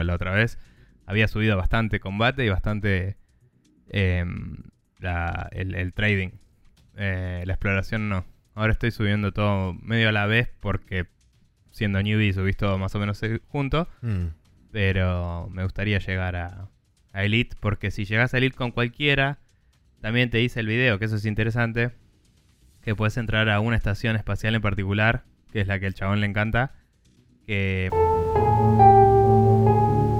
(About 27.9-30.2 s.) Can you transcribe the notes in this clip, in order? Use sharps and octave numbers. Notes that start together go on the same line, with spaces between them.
E2 A4 A5
E2
A2 G#4 G#5
A2
C2 G4 G5
C2
A2
A2
D2 G#4 G#5
D2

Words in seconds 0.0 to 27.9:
la otra vez. Había subido bastante combate y bastante em, la- el, el trading. Eh, la exploración no. Ahora estoy subiendo todo medio a la vez porque siendo newbie subís todo más o menos junto. Mm. Pero me gustaría llegar a, a Elite, porque si llegas a Elite con cualquiera, también te dice el video, que eso es interesante, que puedes entrar a una estación espacial en particular, que es la que el chabón le encanta, que